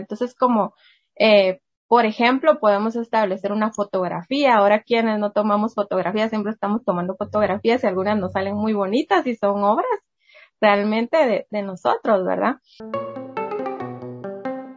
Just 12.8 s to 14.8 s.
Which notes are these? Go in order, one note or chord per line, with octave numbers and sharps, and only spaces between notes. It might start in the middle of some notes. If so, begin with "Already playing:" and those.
Already playing: A3
A#2 C#5
C4
G3 A4
G#4
C4
G4
B2 F#4
B2
G3
C4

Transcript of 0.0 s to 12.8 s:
Entonces, como, eh, por ejemplo, podemos establecer una fotografía. Ahora quienes no tomamos fotografías, siempre estamos tomando fotografías y algunas nos salen muy bonitas y son obras realmente de, de nosotros, ¿verdad?